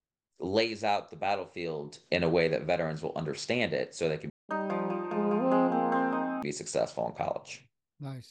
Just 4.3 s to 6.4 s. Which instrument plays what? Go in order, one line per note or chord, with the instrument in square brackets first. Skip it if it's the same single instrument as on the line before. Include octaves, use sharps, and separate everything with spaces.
[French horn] G3 [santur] D#4
[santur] F3
F3
[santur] F3 [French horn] G#3
[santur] F3
[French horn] C4
[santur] G#3
[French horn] A#3 [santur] C4
[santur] C4
D#4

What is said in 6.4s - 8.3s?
be successful in college. Nice.